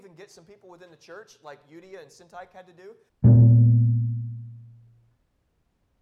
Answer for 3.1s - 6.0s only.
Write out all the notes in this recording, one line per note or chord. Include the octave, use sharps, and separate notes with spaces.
A#2 G#3 B3